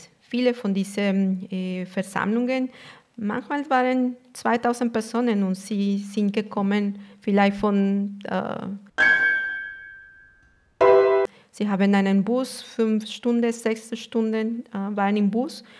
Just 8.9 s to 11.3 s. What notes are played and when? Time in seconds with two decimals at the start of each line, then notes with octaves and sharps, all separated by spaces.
8.98 G6 G#6 C#7
10.81 G4 B4 E5 C6